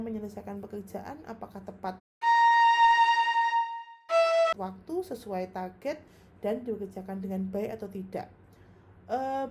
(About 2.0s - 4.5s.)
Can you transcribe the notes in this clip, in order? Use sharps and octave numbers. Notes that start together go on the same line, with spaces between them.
A#5
E5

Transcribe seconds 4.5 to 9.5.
waktu, sesuai target, dan dikerjakan dengan baik atau tidak. Uh,